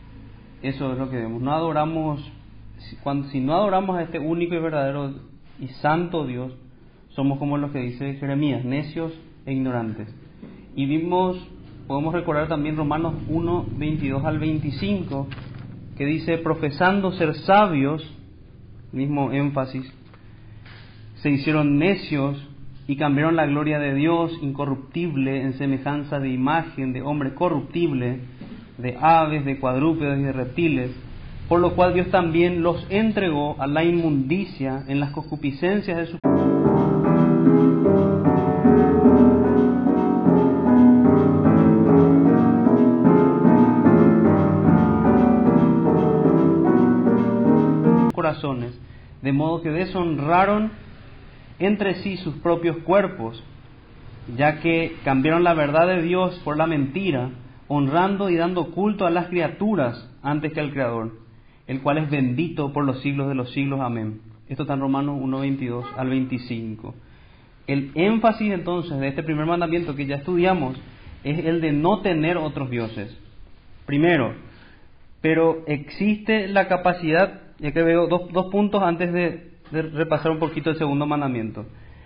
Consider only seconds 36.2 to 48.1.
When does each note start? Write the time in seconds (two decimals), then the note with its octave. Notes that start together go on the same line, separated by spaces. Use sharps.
36.24 F#2 D3 G3 C4 E4
36.64 C2 C3 D#3 G3 C4
37.04 E3 G3 B3
37.44 C3 E3 G#3 C4
37.85 G2 D#3 G3
38.25 F2 D3 F#3
38.64 E2 C#3 F#3 A3
39.04 E2 B2 G3 C4
39.44 C#3 F#3 B3
39.84 C#3 F#3 A#3 D#4
40.25 F2 C3 F3 G#3 C#4
40.64 B2 G#3 B3 D#4 G#4
41.04 G2 D#3 G#3 C#4
41.44 A2 E3 A3 C4 D#4
41.84 F#2 C#3 E3 G#3
42.25 A#2 F#3 A#3 D#4
42.65 B2 G#3 C4 E4
43.04 D3 F3 G#3 C4 F4
43.44 A#2 F3 G#3 B3 D#4
43.84 A2 E3 G#3 C4 F4
44.25 G2 D#3 G3
44.64 D2 D3 F3
45.04 A2 F#3 B3 D4 G4
45.45 C3 E3 G3 A#3
45.84 F2 C3 D#3 F#3 A3
46.24 E3 G3 C4 E4
46.64 A#2 F#3 B3 D#4 F#4
47.04 A#2 G3 A#3 D4
47.44 D#3 G#3 C4 D#4
47.84 F3 A#3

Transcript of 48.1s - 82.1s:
corazones, de modo que deshonraron entre sí sus propios cuerpos, ya que cambiaron la verdad de Dios por la mentira, honrando y dando culto a las criaturas antes que al Creador, el cual es bendito por los siglos de los siglos. Amén. Esto está en Romanos 1, 22 al 25. El énfasis entonces de este primer mandamiento que ya estudiamos es el de no tener otros dioses. Primero, pero existe la capacidad, ya que veo dos, dos puntos antes de, de repasar un poquito el segundo mandamiento.